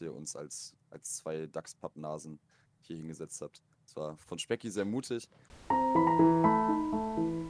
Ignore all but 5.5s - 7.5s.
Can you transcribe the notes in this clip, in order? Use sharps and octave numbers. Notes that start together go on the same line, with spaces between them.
C4 A#5
E3 B5
A#5
E3
A3 B5
D#4
A3
E3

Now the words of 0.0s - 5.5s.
ihr uns als, als zwei DAX-Pappnasen hier hingesetzt habt. Es war von Specki sehr mutig.